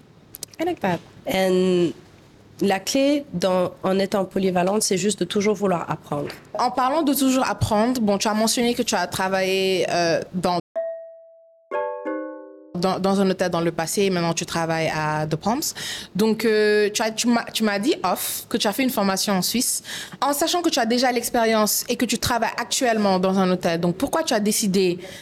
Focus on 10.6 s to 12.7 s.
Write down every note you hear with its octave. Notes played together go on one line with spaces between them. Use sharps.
E5
G4 B4 D5 A5
D#4 G4 C5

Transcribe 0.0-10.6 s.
I like that. And la clé dans, en étant polyvalente, c'est juste de toujours vouloir apprendre. En parlant de toujours apprendre, bon, tu as mentionné que tu as travaillé euh, dans,